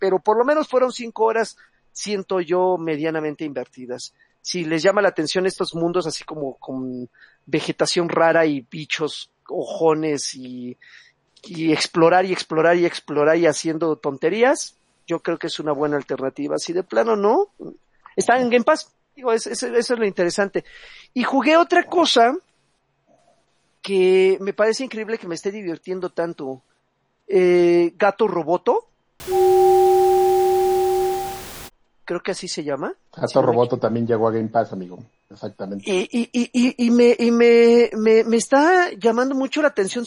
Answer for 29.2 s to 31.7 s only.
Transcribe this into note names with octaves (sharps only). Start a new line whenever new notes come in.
F#4 G5